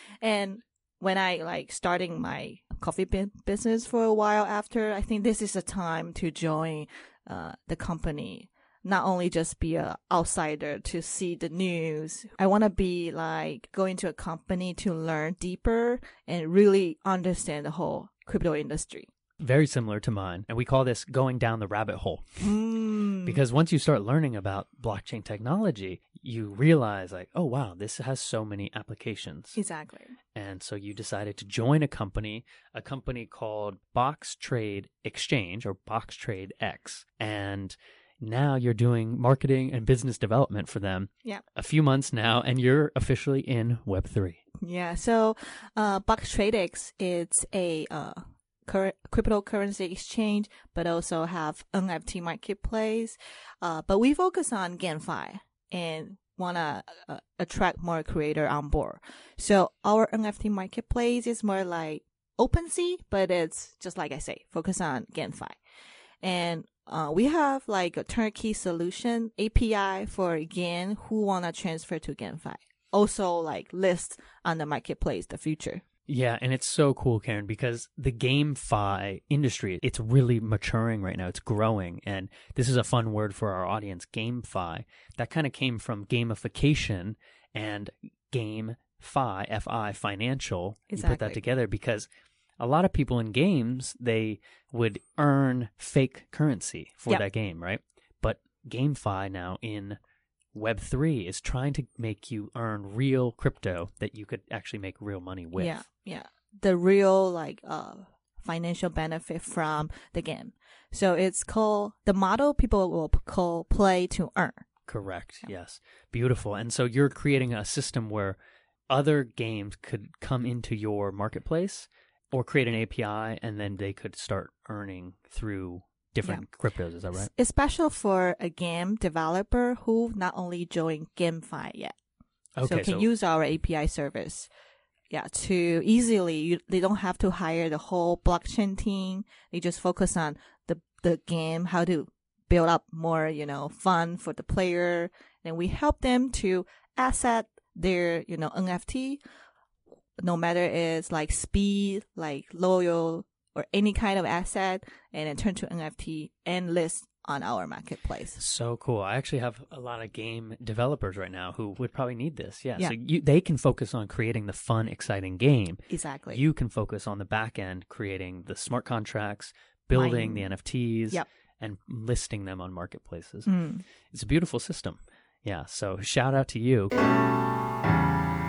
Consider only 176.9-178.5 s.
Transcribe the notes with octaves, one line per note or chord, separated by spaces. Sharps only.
B3
B2 G3 A3 C#4
E2 C#3 G3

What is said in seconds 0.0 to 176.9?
And when I like starting my coffee bu- business for a while after, I think this is a time to join, uh, the company. Not only just be a outsider to see the news. I want to be like going to a company to learn deeper and really understand the whole crypto industry. Very similar to mine. And we call this going down the rabbit hole. Mm. Because once you start learning about blockchain technology, you realize like, oh wow, this has so many applications. Exactly. And so you decided to join a company, a company called Box Trade Exchange or Box Trade X. And now you're doing marketing and business development for them. Yeah. A few months now and you're officially in Web3. Yeah. So, uh, Box TradeX is a, uh, cur- cryptocurrency exchange, but also have NFT marketplace. Uh, but we focus on GameFi and want to uh, attract more creator on board. So our NFT marketplace is more like OpenSea, but it's just like I say, focus on GameFi. And uh, we have like a turnkey solution API for GAN who want to transfer to GameFi. Also like list on the marketplace the future. Yeah, and it's so cool, Karen, because the GameFi industry, it's really maturing right now. It's growing. And this is a fun word for our audience, GameFi. That kind of came from gamification and GameFi, F-I, F-I, financial. You put that together because a lot of people in games, they would earn fake currency for Yeah. that game, right? But GameFi now in Web3 is trying to make you earn real crypto that you could actually make real money with. Yeah. Yeah. The real like, uh, financial benefit from the game. So it's called, the model people will call play to earn. Correct. Yes. Beautiful. And so you're creating a system where other games could come into your marketplace or create an API and then they could start earning through different cryptos. Is that right? It's special for a game developer who not only joined GameFi yet. so can use our API service. Yeah, to easily, you, they don't have to hire the whole blockchain team. They just focus on the, the game, how to build up more, you know, fun for the player. And we help them to asset their, you know, NFT, no matter it's like speed, like loyal or any kind of asset and then turn to NFT and list on our marketplace. So cool. I actually have a lot of game developers right now who would probably need this. Yeah. Yeah. So you, they can focus on creating the fun, exciting game. Exactly. You can focus on the back end, creating the smart contracts, building the NFTs, Yep. and listing them on marketplaces. Mm. It's a beautiful system. Yeah. So shout out to you.